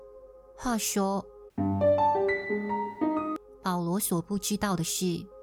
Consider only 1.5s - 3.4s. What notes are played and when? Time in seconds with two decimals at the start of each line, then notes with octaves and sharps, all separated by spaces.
1.58 G2
1.81 D5
1.98 A5
2.15 G4
2.28 B6
2.50 G#3
2.69 A#5
3.01 D#4
3.17 D#6